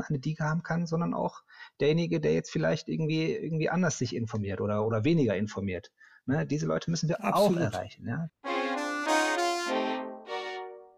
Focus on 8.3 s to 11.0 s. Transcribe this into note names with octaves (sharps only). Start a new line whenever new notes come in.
C4 C#4 F4 G#4 C5
D4
C#4 D#4 F4 G#4 C#5 F#5
F4
A3 C4 D#4 G4
F#4 A#4 D5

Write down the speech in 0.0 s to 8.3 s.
eine Diga haben kann, sondern auch derjenige, der jetzt vielleicht irgendwie, irgendwie anders sich informiert oder, oder weniger informiert. Ne? Diese Leute müssen wir Absolut. auch erreichen. Ja?